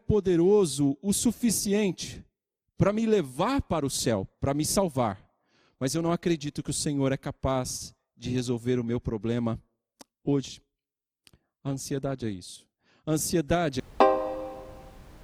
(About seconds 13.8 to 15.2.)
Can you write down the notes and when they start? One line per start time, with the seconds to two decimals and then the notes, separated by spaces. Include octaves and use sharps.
14.00 D#4 G4 C5